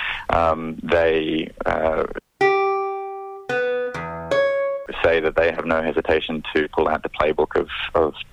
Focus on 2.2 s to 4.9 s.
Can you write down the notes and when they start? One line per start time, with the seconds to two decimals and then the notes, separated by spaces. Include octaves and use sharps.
2.41 G4
3.49 B3
3.94 E2
4.31 C#5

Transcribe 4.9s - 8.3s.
say that they have no hesitation to pull out the playbook of, of